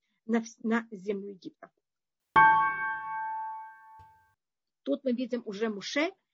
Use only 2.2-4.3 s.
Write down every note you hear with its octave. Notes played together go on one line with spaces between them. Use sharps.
A5 C#6 G6 C#7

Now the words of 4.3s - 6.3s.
Тут мы видим уже Муше